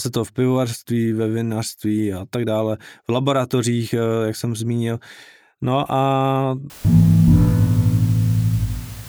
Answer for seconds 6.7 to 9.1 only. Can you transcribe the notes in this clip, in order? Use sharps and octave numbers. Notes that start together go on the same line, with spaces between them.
G#2 E3 A#3
A1 G2 B2 D4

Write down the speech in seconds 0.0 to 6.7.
se to v pivovarství, ve vinařství a tak dále, v laboratořích, eh, jak jsem zmínil. No a